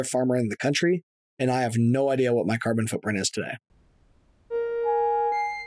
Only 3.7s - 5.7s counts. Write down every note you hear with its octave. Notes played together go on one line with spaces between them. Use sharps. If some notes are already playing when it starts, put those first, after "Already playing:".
A#4
G#5
C7